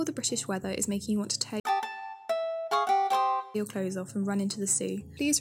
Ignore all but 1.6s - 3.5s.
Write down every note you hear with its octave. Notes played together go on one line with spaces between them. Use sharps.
G4 A5 D#6
A5
E5
G#4 F5 C#6 D#6
G4 F#5
G4 C5 C6 D#6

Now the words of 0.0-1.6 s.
the British weather is making you want to tear